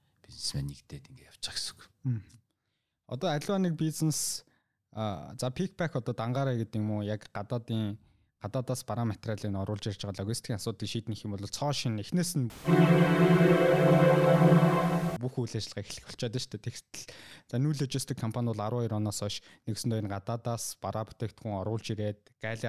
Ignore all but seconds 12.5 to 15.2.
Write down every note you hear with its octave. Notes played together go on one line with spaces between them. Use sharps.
D3 E3 F3 E4 F#4 C5